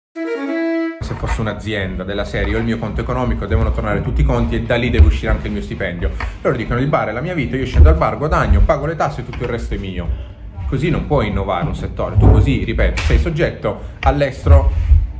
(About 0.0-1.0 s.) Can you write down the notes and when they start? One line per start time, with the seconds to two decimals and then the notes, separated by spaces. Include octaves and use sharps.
0.15 E4
0.26 A#4
0.37 C#4
0.47 E4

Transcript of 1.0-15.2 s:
se fosse un'azienda della serie, ho il mio conto economico, devono tornare tutti i conti e da lì deve uscire anche il mio stipendio. Loro dicono il bar è la mia vita, io scendo al bar, guadagno, pago le tasse e tutto il resto è mio. Così non puoi innovare un settore, tu così, ripeto, sei soggetto all'estero